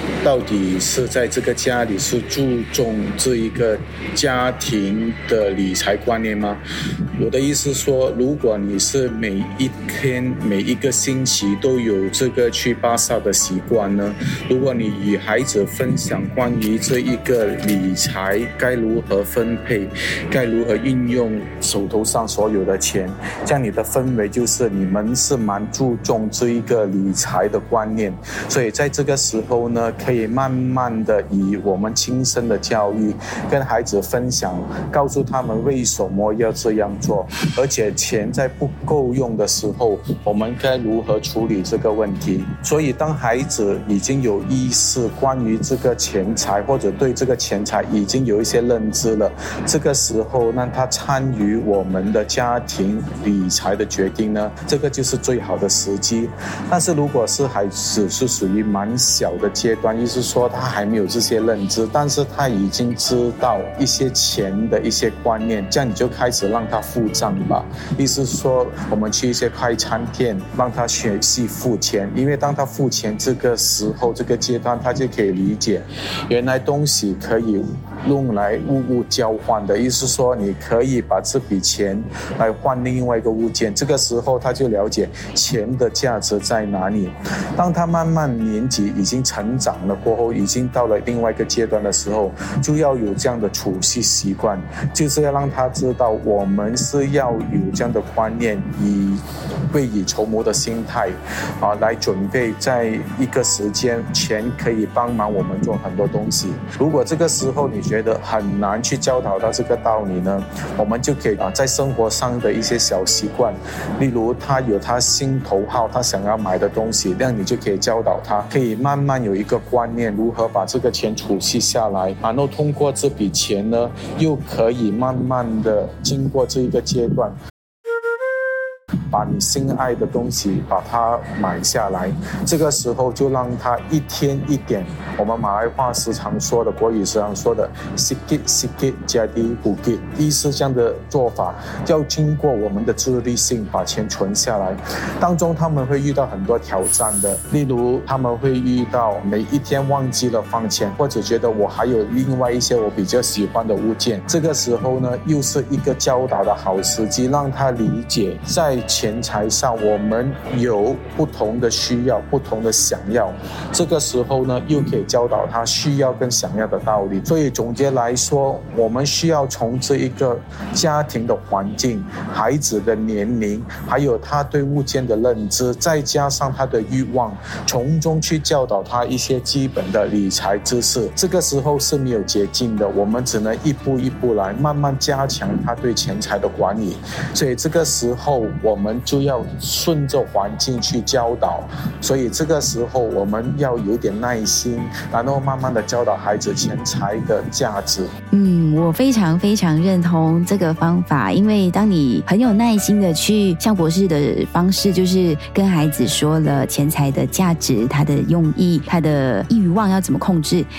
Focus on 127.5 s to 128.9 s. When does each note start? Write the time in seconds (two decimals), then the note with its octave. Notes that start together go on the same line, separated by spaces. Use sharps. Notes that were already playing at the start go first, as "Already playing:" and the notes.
127.86 A#4
128.02 A#4
128.19 C5